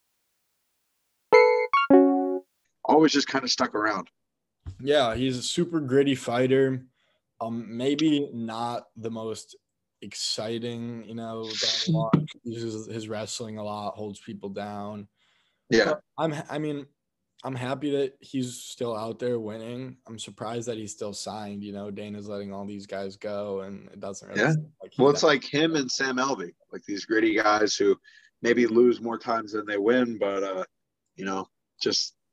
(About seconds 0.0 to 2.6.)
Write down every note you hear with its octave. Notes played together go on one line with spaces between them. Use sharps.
A4 B4 C7 C#7
C#6 F6
C#4 F#4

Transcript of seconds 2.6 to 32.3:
always just kind of stuck around. Yeah, he's a super gritty fighter. Um, maybe not the most exciting, you know, uses his wrestling a lot, holds people down. Yeah. But I'm I mean, I'm happy that he's still out there winning. I'm surprised that he's still signed. You know, Dana's letting all these guys go, and it doesn't really. Yeah. Like well, it's like him and Sam Alvey, like these gritty guys who maybe lose more times than they win, but uh, you know, just